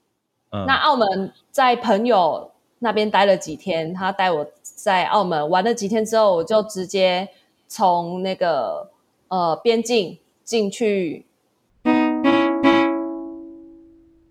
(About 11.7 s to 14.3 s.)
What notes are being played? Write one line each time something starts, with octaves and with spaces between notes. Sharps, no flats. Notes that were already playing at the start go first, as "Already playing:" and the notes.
B3 D#4
C#4 E4
C#4 E4